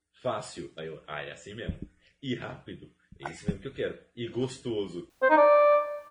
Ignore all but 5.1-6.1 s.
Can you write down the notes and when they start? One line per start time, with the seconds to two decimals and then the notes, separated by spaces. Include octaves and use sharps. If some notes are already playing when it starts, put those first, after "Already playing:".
5.22 C5
5.30 D#4
5.38 D5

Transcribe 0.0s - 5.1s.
Fácil. Aí eu, ah, é assim mesmo. E rápido. É isso mesmo que eu quero. E gostoso.